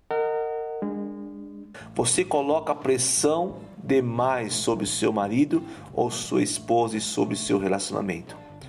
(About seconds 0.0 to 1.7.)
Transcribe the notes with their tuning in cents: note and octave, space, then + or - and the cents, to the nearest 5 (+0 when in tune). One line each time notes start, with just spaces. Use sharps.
A#4 -30 D#5 +0 F#5 +10
G#3 -25 D4 +0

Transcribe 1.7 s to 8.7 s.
você coloca pressão demais sobre seu marido ou sua esposa e sobre seu relacionamento.